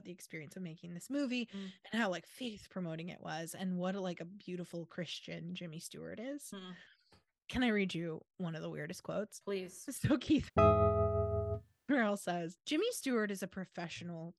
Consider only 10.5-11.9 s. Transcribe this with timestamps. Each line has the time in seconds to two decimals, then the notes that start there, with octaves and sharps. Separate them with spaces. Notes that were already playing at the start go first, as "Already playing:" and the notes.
10.56 E2 G#2 G#4 E5 D#6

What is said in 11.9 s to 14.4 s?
Merrill says Jimmy Stewart is a professional